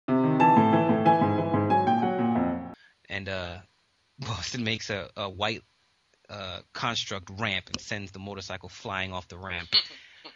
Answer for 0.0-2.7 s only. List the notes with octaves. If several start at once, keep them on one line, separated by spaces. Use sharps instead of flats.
C3
D#3
E3 A5
A2
E3
A2
E3 G#5
G#2
E3
G#2
F#3 G#5
A#2 G5
F#3 F#5
A#2
F2